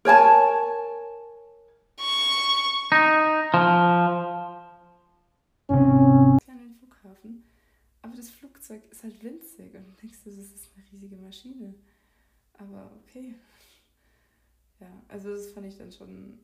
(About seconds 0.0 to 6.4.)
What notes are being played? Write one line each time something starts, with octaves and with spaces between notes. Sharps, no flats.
A#4 C#5 G#5 A5
C#6
D#4
F3
G#1 C3 C#4